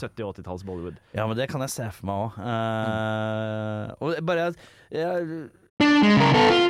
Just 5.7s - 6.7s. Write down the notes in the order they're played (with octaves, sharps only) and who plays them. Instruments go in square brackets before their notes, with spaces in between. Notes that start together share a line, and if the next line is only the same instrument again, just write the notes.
[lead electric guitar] D4
G#3
C#3 A#4
B3 A4
F4